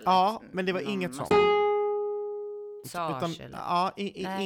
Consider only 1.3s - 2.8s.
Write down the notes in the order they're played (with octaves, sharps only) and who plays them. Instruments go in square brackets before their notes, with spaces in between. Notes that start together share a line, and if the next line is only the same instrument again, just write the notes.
[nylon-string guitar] G#4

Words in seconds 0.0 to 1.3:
Ja, men det var Någon inget sånt.